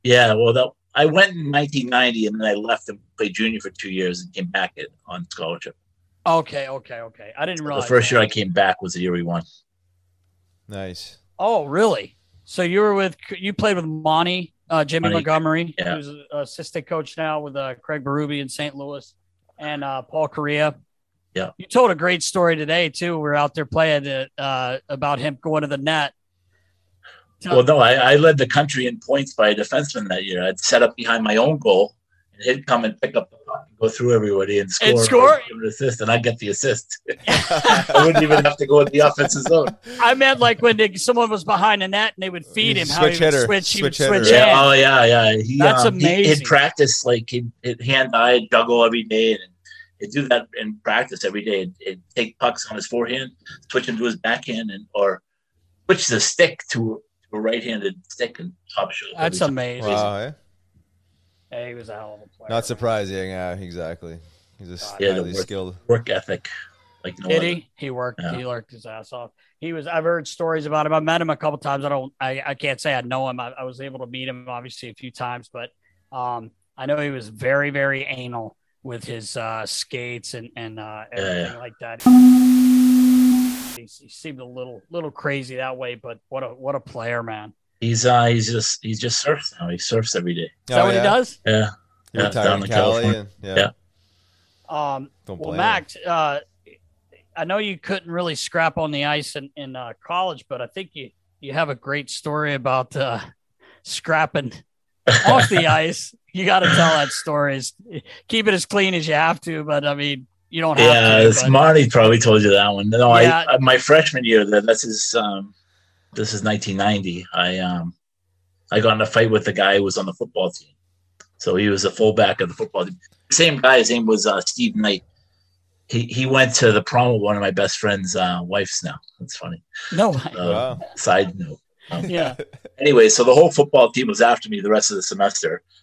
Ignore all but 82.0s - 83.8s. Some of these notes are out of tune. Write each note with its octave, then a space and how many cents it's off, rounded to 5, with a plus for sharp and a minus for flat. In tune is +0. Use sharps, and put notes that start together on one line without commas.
B3 +40